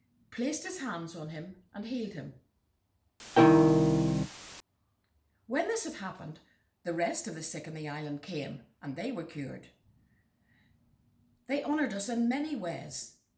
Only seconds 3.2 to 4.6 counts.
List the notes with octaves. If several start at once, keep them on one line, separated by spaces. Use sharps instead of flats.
C2 D#3 A3 E4 A#4 G5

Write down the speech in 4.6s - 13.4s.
When this had happened, the rest of the sick in the island came, and they were cured. They honoured us in many ways,